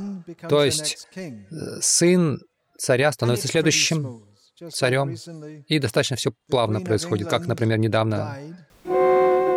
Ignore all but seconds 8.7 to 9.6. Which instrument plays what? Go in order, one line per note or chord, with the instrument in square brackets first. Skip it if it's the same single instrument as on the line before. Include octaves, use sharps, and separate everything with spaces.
[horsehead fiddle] F#4 C5